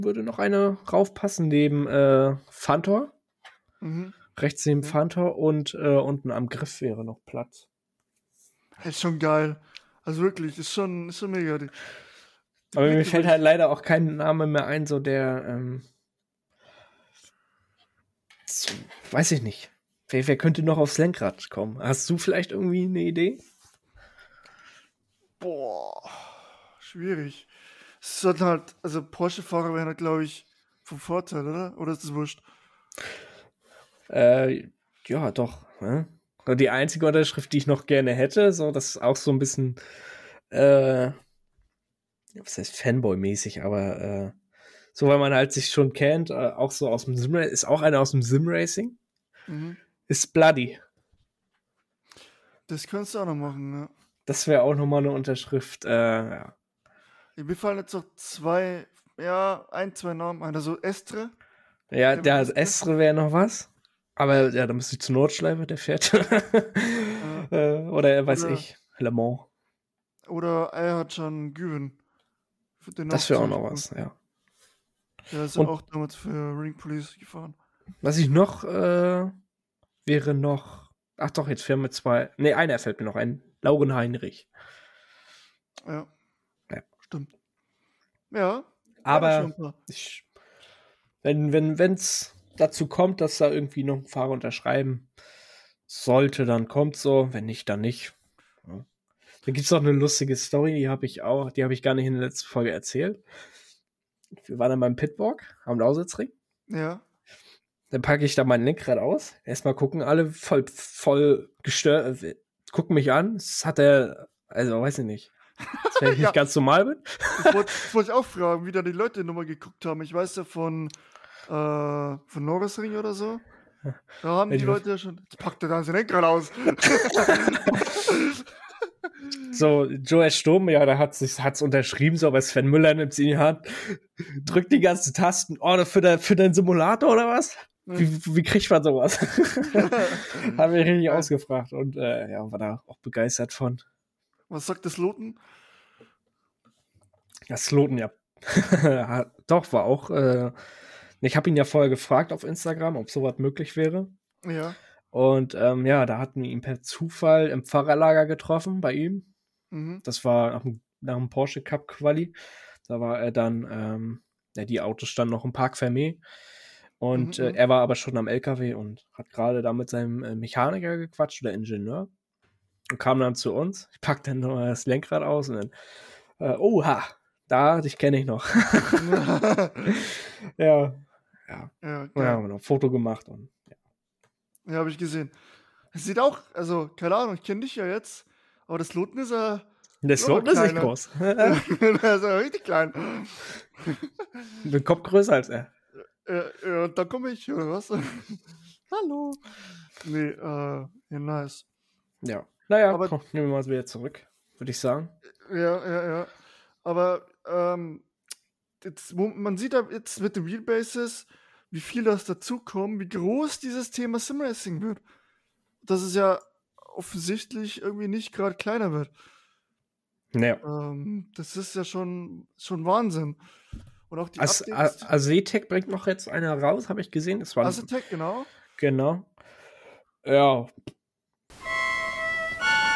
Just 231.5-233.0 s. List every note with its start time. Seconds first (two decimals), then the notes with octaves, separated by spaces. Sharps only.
231.64 E5 C6 C#6
232.16 E5
232.61 A5 C#6 F6 F#6